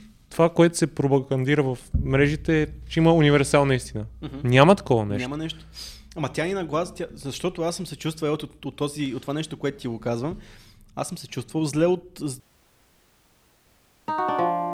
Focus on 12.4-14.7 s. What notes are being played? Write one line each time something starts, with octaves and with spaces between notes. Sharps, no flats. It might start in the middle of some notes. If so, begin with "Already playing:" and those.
D#4
F#4
D4
F3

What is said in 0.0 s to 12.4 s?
това, което се пропагандира в мрежите, е, че има универсална истина. Мгм. Няма такова нещо. Няма нещо. Ама тя ни наглас, тя, защото аз съм се чувствал от, от, от, този, от това нещо, което ти го казвам, аз съм се чувствал зле от